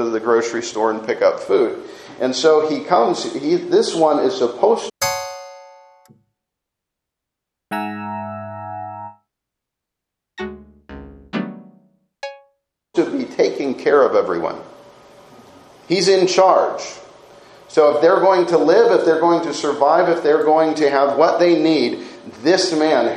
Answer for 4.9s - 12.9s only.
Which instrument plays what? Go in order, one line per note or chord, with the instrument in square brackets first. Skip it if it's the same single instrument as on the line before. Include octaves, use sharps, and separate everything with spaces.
[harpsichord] C#5 F#5 A5 C6 D#6
[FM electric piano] G#2 E5 F#5 G#5 A#5 E6
[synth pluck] D2 G#3 F#4 A5 A#6
G#1 C#2
D#3 F#3 G3 A3 B3 D4
C#5 G#5 C#6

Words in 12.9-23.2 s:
to be taking care of everyone. He's in charge. So if they're going to live, if they're going to survive, if they're going to have what they need, this man